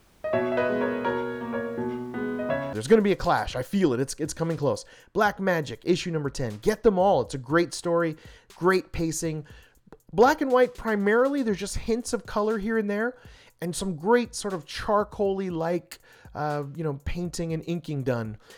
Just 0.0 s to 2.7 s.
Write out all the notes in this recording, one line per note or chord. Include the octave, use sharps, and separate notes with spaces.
D#5
B2 C#5 E5
E5
B4 D#5
G#3 B3
A#4 C#5
B2 A#4 C#5
A#3
A#4 C#5
B2
G#3 B3
D#5
C#3 C#5 E5